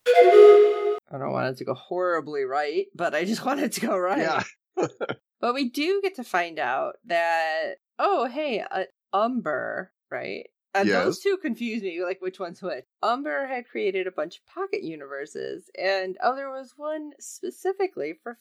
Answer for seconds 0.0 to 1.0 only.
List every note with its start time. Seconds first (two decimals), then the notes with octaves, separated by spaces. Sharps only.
0.06 B4
0.15 F5
0.23 F#4
0.31 G#4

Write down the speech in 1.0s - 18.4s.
I don't want it to go horribly right, but I just want it to go right. Yeah, But we do get to find out that oh hey, uh, Umber, right? And Yes. those two confuse me, like which one's which. Umber had created a bunch of pocket universes, and oh, there was one specifically for